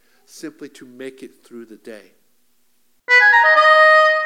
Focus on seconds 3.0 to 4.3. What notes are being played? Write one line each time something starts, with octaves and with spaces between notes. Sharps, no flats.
B4
G#5
A#5
D#5
D#5